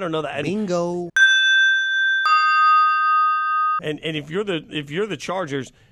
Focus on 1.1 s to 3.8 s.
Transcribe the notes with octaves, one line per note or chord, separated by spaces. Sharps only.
G6
D#6